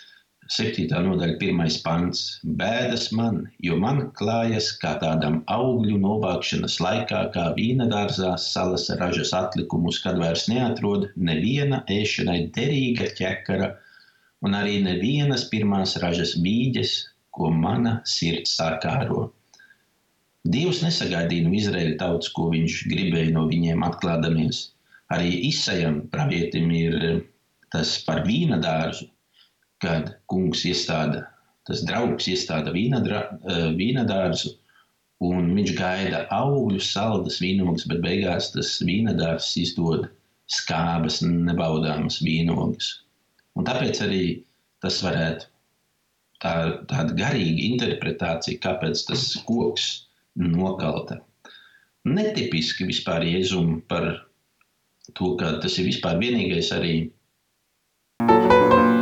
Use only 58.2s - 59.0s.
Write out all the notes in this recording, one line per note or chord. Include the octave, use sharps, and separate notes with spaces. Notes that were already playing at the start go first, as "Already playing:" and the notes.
Already playing: A#2
F#3 A4
F#3
B4
A#2
C5
A#2